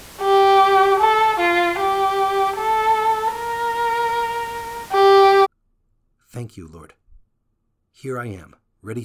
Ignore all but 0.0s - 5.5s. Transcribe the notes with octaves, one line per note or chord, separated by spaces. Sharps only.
G4
A4
F4
G4
A4
A#4
G4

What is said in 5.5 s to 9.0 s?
Thank you, Lord. Here I am, ready